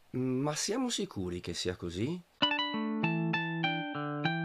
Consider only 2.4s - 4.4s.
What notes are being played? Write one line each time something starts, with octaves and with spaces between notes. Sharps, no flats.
D4 B5
A5
B5
A3
E3 A5
E3 A5
D4 G5
D3
E3 G5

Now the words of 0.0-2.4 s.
Ma siamo sicuri che sia così?